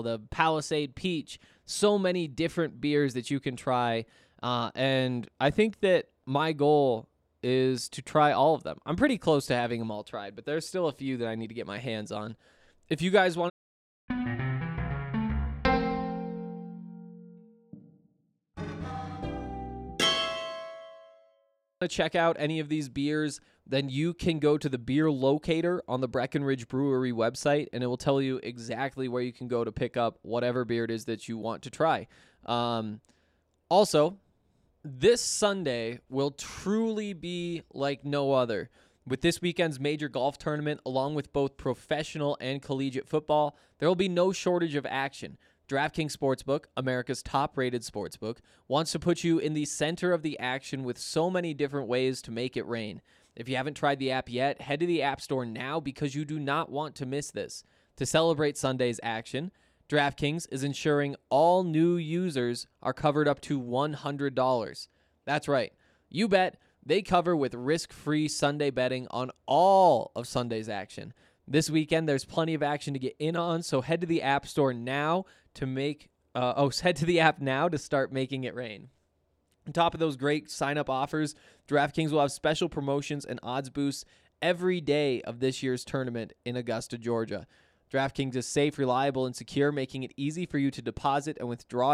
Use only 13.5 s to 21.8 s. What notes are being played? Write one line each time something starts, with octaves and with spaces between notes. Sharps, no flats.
B3
A#2
C3
E3
B1
C#3
A3
C#2
F3 A3 C4 A#4 G5
F#2 D3 D#3 G#3
F#2 D3 A#3 B3
B1 E3 D4 G4
C#5 E5 C6 C#6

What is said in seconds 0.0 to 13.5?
the Palisade Peach. So many different beers that you can try. Uh, and I think that my goal is to try all of them. I'm pretty close to having them all tried, but there's still a few that I need to get my hands on. If you guys want